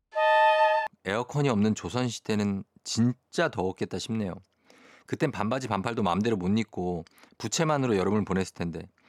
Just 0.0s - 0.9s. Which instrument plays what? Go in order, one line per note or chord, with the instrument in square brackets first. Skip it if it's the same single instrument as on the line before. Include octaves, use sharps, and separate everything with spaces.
[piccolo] D#5 [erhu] A5